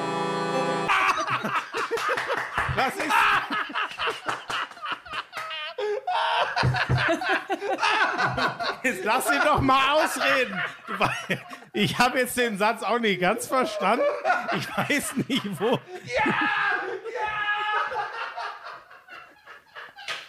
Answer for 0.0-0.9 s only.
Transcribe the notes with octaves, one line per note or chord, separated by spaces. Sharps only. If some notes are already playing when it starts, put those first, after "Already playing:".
Already playing: C#3 E3 G3
C4